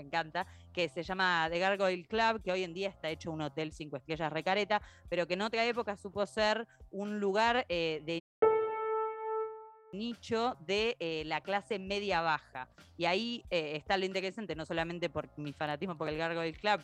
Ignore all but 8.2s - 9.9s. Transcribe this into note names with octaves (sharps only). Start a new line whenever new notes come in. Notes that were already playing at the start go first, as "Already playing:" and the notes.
A4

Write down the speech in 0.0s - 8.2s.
me encanta, que se llama The Gargoyle Club, que hoy en día está hecho un hotel cinco estrellas recareta, pero que en otra época supo ser un lugar eh, de